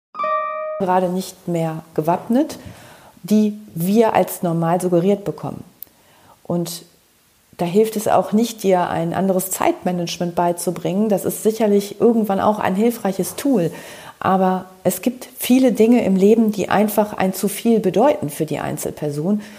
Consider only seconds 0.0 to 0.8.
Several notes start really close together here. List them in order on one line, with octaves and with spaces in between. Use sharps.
D#6 D6 D#5